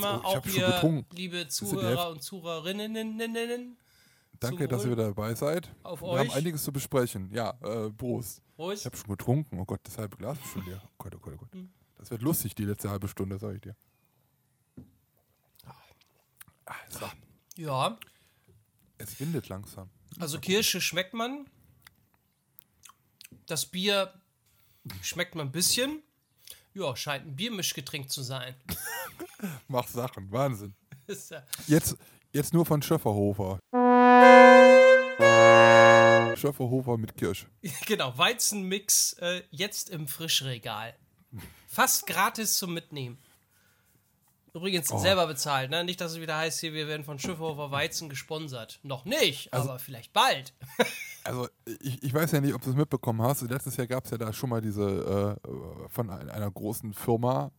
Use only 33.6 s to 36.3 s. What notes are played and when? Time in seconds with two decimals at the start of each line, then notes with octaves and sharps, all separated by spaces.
33.75 B3
34.21 C5
35.20 A#2 C#5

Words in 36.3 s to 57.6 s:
Schöfferhofer mit Kirsch. genau, Weizenmix äh, jetzt im Frischregal. Fast gratis zum Mitnehmen. Übrigens Oh. selber bezahlt, ne? Nicht, dass es wieder heißt, hier, wir werden von Schiffhofer Weizen gesponsert. Noch nicht, Also aber vielleicht bald. Also, ich, ich weiß ja nicht, ob du es mitbekommen hast. Letztes Jahr gab es ja da schon mal diese äh, von ein- einer großen Firma,